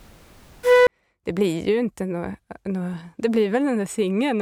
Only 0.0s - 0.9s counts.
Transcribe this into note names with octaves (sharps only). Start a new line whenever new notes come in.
B4